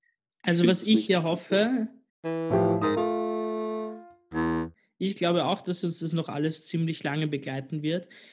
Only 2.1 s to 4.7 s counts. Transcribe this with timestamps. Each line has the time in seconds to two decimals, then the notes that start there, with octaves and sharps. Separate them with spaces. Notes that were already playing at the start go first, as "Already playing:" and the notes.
2.24 E3
2.50 A2 F3 G4
2.82 G#2 A#4 D#6
2.97 A3 F4
4.34 E2